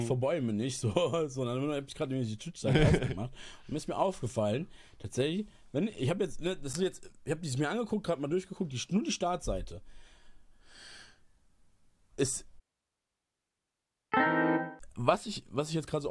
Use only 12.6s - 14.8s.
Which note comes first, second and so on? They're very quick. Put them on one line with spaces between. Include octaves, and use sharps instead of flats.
A4 C4 D#4 A#4 E3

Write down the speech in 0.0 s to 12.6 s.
vor Bäumen nicht, so, sondern habe ich gerade die Twitch-Seite aufgemacht und mir ist mir aufgefallen, tatsächlich, wenn ich habe jetzt, ne, das ist jetzt, ich habe dieses mir angeguckt, gerade mal durchgeguckt, die, nur die Startseite ist,